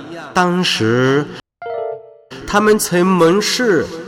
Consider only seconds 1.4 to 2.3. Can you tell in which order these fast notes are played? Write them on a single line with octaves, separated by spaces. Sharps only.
F5 A#4 E5 D5 A4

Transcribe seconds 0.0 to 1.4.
当时